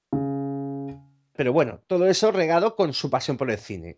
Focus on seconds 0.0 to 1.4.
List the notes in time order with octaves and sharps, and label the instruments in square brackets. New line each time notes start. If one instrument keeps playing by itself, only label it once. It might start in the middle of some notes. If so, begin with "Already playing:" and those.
[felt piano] C#3